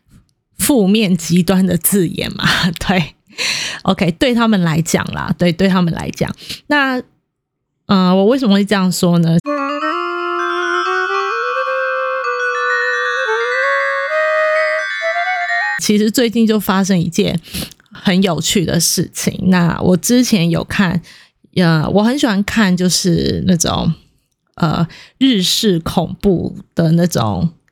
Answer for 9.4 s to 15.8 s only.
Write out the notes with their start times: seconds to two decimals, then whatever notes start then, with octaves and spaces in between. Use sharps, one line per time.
9.46 D4 C#6
9.58 C#4 D6
9.69 D4 D#6
9.81 D#4 E6
9.92 F4
10.39 G6
10.50 F6
10.62 F6 F#6
10.74 E6
10.85 F#4 D6
11.08 G4
11.14 C#6
11.20 D6
11.31 A#4
11.43 B4
11.55 C5
11.66 C5
12.24 B4 D6
12.40 F#6
12.55 A6
12.70 A#6
12.81 A6
12.93 G6
13.05 G#6
13.17 C5 G6
13.27 A4 G6
13.36 A#4
13.40 B4 C7
13.52 C5 B6
13.63 C#5 C7
13.72 B6
13.80 C7
14.09 D#5
14.56 B6 C#7
14.67 C7
14.79 G6
14.90 A6
15.02 E5
15.14 F5
15.25 F#5
15.36 F5
15.41 A6
15.48 F5 A#6
15.61 G#5